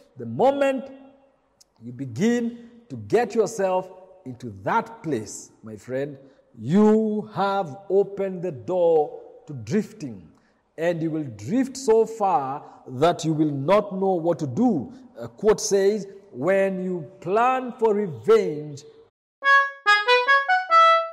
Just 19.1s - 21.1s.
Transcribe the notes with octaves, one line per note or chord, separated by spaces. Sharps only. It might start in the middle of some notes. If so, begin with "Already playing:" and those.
C#5
G#4
B4
C#5
F#5
E5